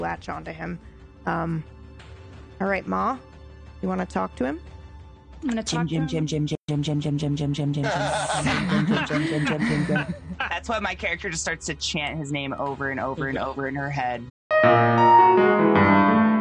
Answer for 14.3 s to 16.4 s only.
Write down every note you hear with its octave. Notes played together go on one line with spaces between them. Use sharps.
D#5
A#2
A#5
F#4
G#3
E3
G2
A3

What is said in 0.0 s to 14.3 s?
latch onto him. Um, all right, Ma, you want to talk to him? I'm gonna Jim, talk Jim, to him. Jim, Jim, Jim, Jim, Jim, Jim, Jim, Jim, Jim, Jim, Jim, Jim, Jim, Jim, Jim, Jim, Jim, Jim. That's why my character just starts to chant his name over and over and over in her head,